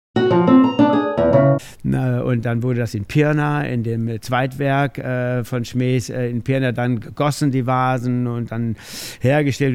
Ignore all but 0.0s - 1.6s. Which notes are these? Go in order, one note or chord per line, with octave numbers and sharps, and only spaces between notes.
F#4
F3
C4
A#5
D4
G#4
E2
C#3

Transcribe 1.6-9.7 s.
und dann wurde das in Pirna, in dem Zweitwerk äh, von Schmees, äh, in Pirna dann gegossen, die Vasen und dann hergestellt.